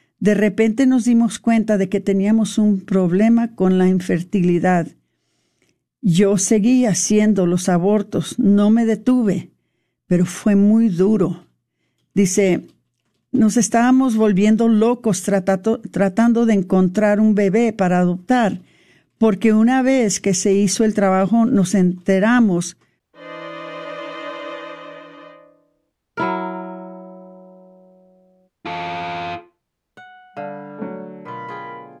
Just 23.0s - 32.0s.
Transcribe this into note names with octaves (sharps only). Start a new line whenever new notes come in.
E3 D4 C5 D5 D#5
F#3 E4 A#4
F4 A4
F#5
D3 G3 F5
F#3 A3
B2 F4 A#4 B5
F4 G#4 G5